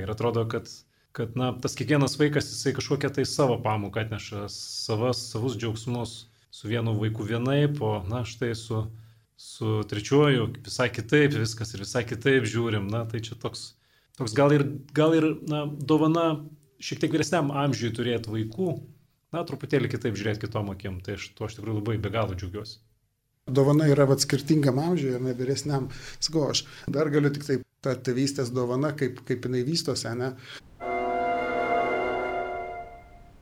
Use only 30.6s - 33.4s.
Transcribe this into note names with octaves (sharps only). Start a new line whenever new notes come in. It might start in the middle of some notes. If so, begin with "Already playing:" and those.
C2 B2 F5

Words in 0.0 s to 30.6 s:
Ir atrodo, kad kad na, tas kiekvienas vaikas jisai kažkokią tai savo pamoką atneša, savas, savus džiaugsmus, su vienu vaiku vienaip, o na štai su, su trečiuoju visai kitaip viskas ir visai kitaip žiūrim. Na tai čia toks, toks gal ir, gal ir na, dovana šiek tiek vyresniam amžiui turėti vaikų, na truputėlį kitaip žiūrėti kitom akim. Tai aš to aš tikrai labai be galo džiaugiuosi. Dovana yra vat skirtingam amžiui, ne vyresniam. Sakau, aš dar galiu tik taip ta tėvystės dovana, kaip, kaip jinai vystosi, ne?